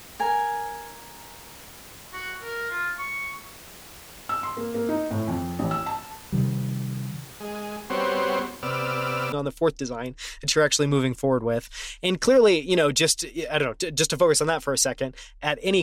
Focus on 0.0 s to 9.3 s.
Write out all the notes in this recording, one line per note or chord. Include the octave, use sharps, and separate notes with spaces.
A#4 G#5
F#4
A#4
F4
C#6
E6
C6
A#3
A#3
D#4
A2
F2
A1
E6
A5
C3 D#3 G3
G#3
G3 B3 C4 F#4 C5 C#5
C3 B3 D5 E6 F6